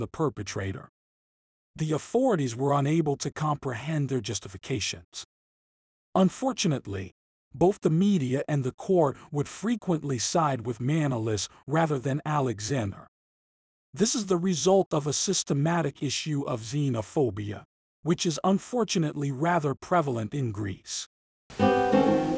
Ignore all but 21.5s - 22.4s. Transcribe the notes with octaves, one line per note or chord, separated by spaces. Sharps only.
B3 C4 F4 G4
D#3 C4 C#4 A4
D#3 F3 C4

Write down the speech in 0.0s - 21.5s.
the perpetrator? The authorities were unable to comprehend their justifications. Unfortunately, both the media and the court would frequently side with Manolis rather than Alexander. This is the result of a systematic issue of xenophobia, which is unfortunately rather prevalent in Greece.